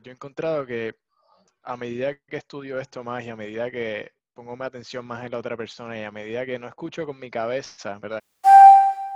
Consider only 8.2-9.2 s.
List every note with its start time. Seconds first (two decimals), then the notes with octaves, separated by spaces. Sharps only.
8.45 G5